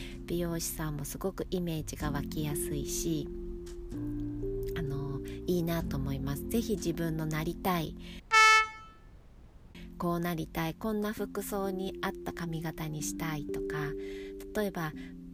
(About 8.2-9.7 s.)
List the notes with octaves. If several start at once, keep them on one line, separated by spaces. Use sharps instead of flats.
A4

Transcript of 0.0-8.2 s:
美容師さんもすごくイメージが湧きやすいしあのいいなと思います。是非自分のなりたい